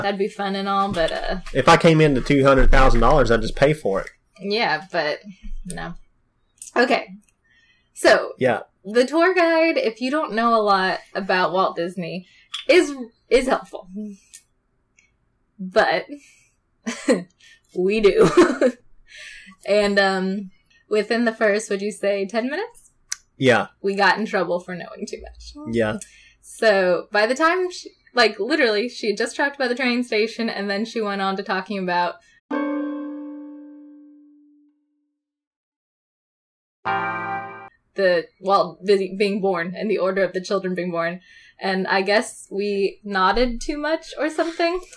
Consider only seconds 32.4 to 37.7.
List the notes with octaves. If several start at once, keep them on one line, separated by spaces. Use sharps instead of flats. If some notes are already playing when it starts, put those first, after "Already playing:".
D4 C5 C#5
A2 F3 G4 A#4 G5